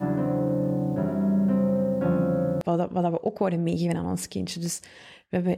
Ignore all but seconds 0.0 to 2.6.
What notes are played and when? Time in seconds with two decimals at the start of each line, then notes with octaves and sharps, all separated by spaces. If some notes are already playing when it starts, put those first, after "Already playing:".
Already playing: E2 C#3 F#3 D4
0.17 C4
0.96 F#2 C#3 E3 G3
1.48 C4
2.01 F2 D3 F3 C#4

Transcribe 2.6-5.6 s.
wat, wat we ook wouden meegeven aan ons kindje. Dus we hebben,